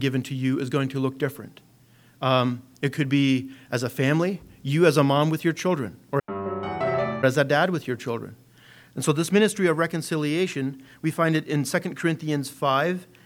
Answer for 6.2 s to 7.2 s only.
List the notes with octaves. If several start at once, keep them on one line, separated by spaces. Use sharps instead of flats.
G2
F#3
E2 F#5
C3 F#3 E5
E5
A2 D5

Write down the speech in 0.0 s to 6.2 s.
given to you is going to look different. Um, it could be as a family, you as a mom with your children, or